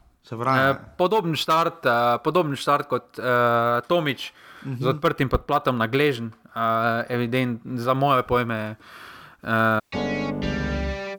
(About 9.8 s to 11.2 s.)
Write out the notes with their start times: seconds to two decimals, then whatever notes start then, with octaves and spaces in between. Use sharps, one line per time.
9.94 G1 D3 G#3 C#4 D4
10.43 C#2 E3 G3